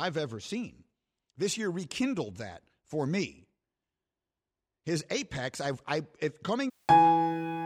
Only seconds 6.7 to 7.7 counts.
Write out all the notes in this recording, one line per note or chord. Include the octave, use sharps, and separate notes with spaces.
E3 G#5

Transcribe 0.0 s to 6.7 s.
I've ever seen. This year rekindled that for me. His apex, I've, I, if coming